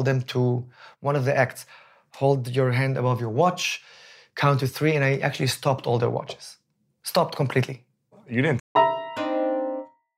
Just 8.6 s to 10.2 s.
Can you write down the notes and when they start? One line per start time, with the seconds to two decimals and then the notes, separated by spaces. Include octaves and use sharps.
8.75 E5 A#5 B5
9.16 C4 D4 D#4